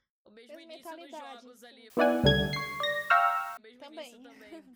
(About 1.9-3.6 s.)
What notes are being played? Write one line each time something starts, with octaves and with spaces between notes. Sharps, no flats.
B3 D#4 E4 D5 F#5 G#5
C#2 D3 G3 A4 G#6
C#6 C7
D5 A#6
F5 G5 A#5 C#6 E6 F6